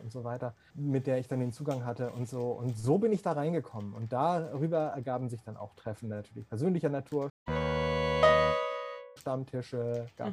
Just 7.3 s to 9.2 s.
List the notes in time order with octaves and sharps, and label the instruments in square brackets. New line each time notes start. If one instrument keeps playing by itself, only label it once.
[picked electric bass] D#2 [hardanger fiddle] B4 C#5
[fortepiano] D#5